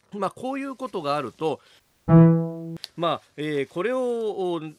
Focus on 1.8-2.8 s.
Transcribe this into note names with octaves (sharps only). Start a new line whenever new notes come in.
E3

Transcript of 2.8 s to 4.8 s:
まあ、えー、これを